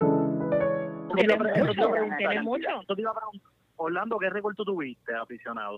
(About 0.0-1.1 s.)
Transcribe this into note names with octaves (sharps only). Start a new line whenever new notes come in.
C#3 E3 G#3 D4 A4
B4
D5
C#5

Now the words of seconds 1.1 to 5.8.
Tiene mucho. Eso te iba a preguntar. Orlando, ¿qué récord tú tuviste aficionado?